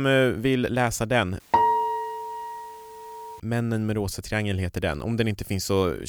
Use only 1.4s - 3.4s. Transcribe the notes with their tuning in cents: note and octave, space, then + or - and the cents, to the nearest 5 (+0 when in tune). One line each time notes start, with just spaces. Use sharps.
A4 +0 A#5 +15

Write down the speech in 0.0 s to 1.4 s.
eh, vill läsa den,